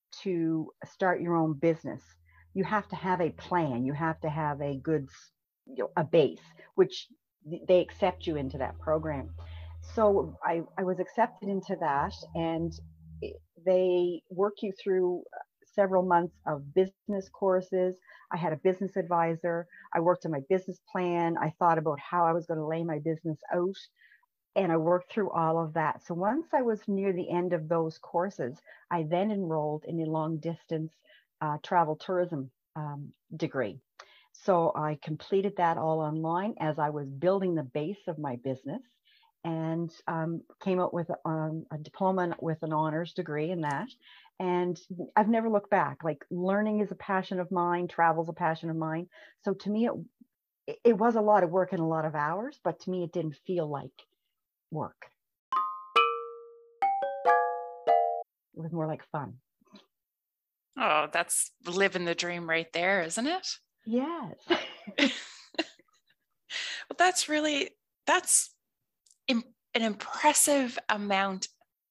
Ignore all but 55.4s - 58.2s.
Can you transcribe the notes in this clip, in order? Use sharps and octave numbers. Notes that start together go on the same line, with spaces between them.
C6 D#6
A#4 D6 E6 D7 D#7 F#7
G5
C#5
B4 F5 G#5 D6 G#6
A#4 D#5 F5 G5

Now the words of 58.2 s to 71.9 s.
It was more like fun. Oh, that's living the dream right there, isn't it? Yes. well, that's really that's an impressive amount